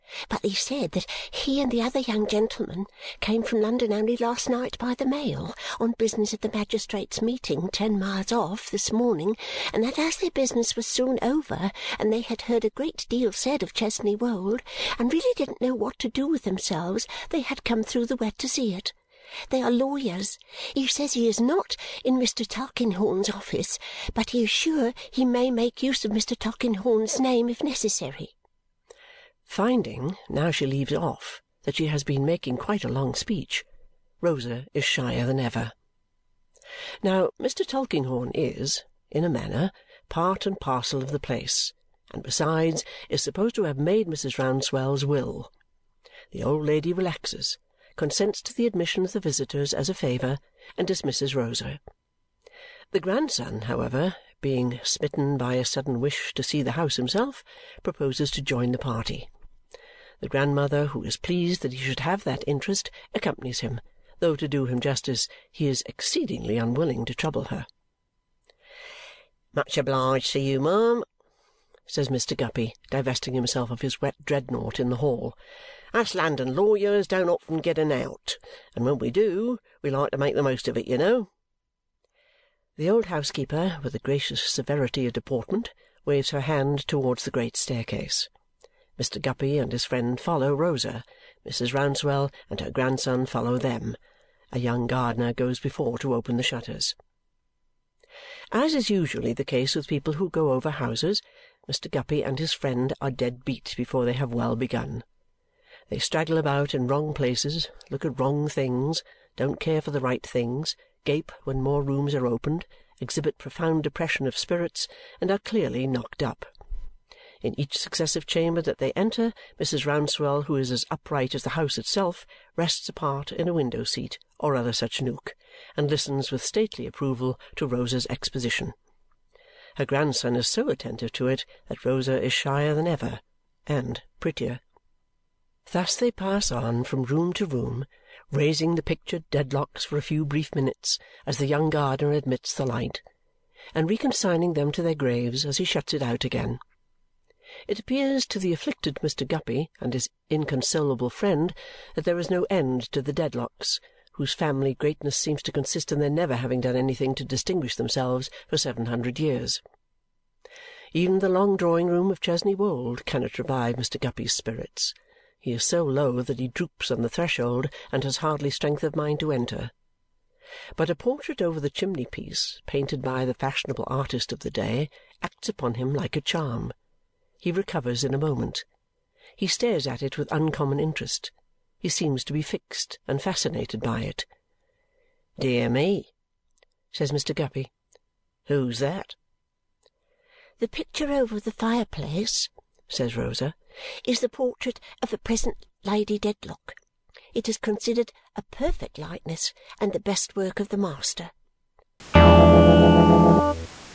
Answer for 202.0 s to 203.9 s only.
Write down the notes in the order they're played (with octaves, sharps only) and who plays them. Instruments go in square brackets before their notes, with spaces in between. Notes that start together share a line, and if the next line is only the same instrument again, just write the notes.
[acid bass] E2 [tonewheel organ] E3 F3 G#3 [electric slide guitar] D4